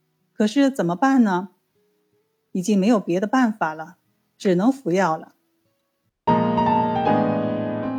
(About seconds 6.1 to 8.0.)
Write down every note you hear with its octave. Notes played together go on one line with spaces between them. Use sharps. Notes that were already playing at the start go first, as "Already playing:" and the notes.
A#2 F3 G#3 A#5
A#5
A5
G5
A2 E3 G#3 B3 D4 G#5
C4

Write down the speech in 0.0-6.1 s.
可是怎么办呢？已经没有别的办法了，只能服药了。